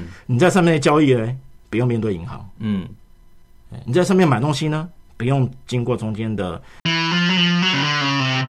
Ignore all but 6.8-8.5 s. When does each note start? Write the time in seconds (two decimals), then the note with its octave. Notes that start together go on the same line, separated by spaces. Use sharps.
6.86 E3
7.11 F3
7.29 F#3
7.37 F3
7.62 F#3
7.73 C#3
7.82 D3
8.01 C#3
8.20 C3